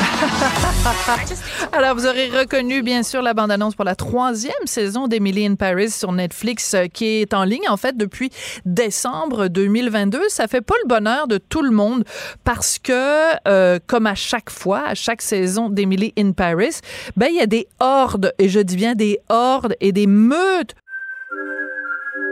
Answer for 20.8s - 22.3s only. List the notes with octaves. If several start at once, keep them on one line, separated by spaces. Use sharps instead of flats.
G6
G6
D4 G4 C5 F6
G#6
G6
G#6
G6
F6
G#6
D4 G4 C5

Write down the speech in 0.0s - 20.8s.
Alors, vous aurez reconnu, bien sûr, la bande-annonce pour la troisième saison d'Emily in Paris sur Netflix, euh, qui est en ligne, en fait, depuis décembre 2022. Ça fait pas le bonheur de tout le monde parce que, euh, comme à chaque fois, à chaque saison d'Emily in Paris, ben, il y a des hordes, et je dis bien des hordes et des meutes